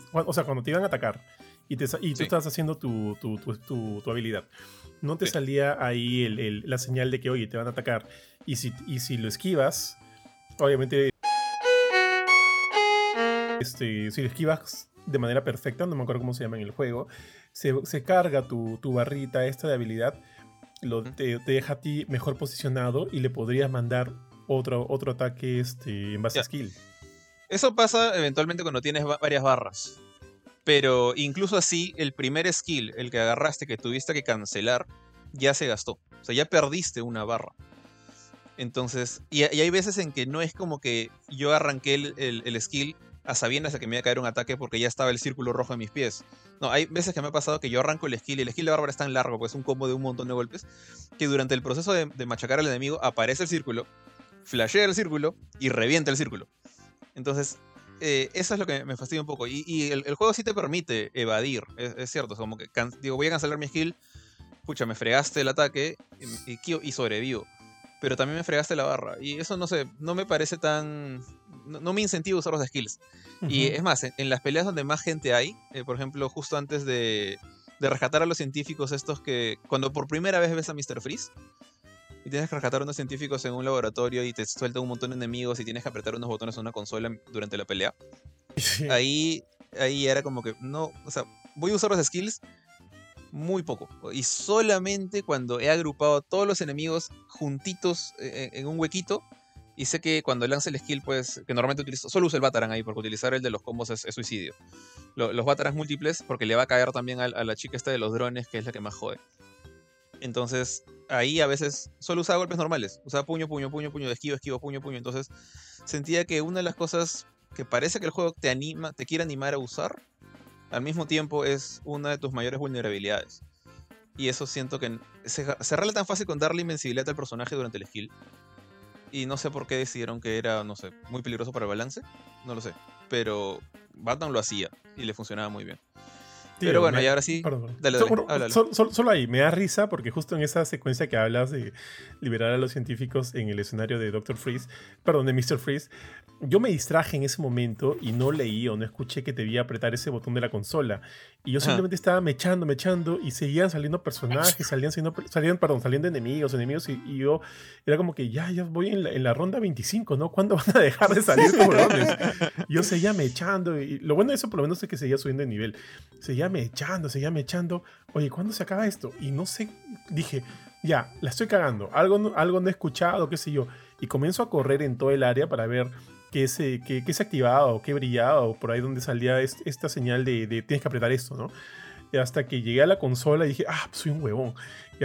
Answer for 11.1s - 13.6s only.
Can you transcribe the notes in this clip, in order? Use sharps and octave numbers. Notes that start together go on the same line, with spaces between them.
G#5
B4
F#4
C#6
G#4
A#3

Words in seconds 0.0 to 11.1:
O sea, cuando te iban a atacar y, te, y tú estabas haciendo tu, tu, tu, habilidad. No te salía ahí la señal de que, oye, te van a atacar. Y si, y si lo esquivas, obviamente,